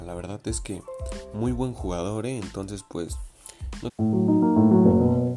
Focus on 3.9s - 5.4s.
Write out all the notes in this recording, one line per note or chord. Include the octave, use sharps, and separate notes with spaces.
A2
F#3
D#4
A#3
A2
F#3
F#1
B2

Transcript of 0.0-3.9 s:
la verdad es que muy buen jugador, ¿eh? entonces pues no